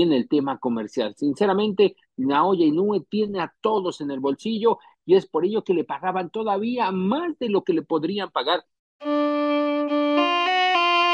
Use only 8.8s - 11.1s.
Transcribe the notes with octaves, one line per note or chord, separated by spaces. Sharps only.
D4
D4
F4
F#4
F4